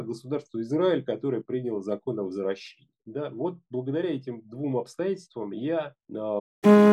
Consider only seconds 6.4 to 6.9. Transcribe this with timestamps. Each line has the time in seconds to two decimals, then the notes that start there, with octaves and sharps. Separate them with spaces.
6.65 G#3